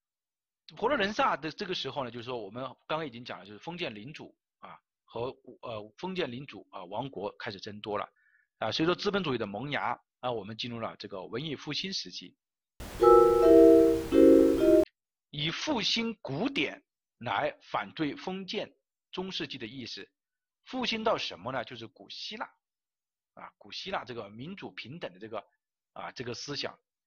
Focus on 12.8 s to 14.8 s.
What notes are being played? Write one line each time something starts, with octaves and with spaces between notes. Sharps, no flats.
F4 F#4 A#4 B4 G#5 E6
E4 G4 A#4 E5
C#4 E4 F#4 G4 A#4 C5
E4 F4 G4 D#5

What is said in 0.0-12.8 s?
佛罗伦萨的这个时候呢，就是说我们刚刚已经讲了，就是封建领主啊和呃封建领主啊王国开始增多了啊，随着资本主义的萌芽啊，我们进入了这个文艺复兴时期，